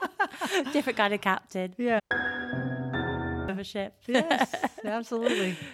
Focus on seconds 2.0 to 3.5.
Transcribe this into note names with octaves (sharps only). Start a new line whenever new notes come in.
B3 G#6
C3
E2 A6